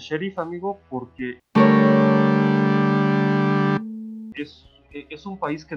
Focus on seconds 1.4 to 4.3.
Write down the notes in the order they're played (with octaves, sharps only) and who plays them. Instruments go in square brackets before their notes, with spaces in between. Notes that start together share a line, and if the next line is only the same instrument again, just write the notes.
[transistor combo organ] D3 G3 [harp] A3 A#4 C#5